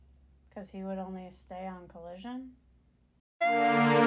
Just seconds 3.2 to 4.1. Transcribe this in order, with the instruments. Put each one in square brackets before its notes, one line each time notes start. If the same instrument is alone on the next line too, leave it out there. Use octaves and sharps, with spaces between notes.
[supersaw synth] D3 A#3 [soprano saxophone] F5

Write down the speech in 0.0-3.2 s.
Because he would only stay on Collision.